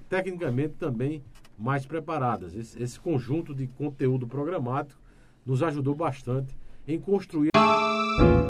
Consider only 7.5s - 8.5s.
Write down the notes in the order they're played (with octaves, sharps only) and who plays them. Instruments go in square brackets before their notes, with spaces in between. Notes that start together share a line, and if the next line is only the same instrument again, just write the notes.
[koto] A3 G#4 [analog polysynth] D6 E6
[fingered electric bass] A1 D#2 [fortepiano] B3 C#4 F4